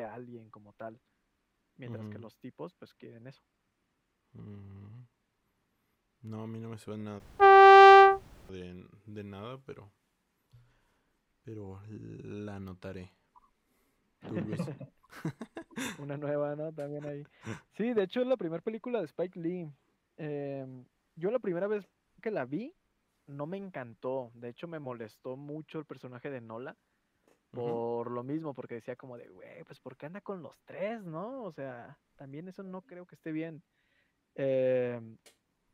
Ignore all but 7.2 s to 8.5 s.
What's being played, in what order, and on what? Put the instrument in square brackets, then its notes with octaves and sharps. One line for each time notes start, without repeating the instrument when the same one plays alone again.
[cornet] G4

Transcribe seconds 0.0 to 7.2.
a alguien como tal. Mientras que Ujú. los tipos pues quieren eso. Mm. No, a mí no me suena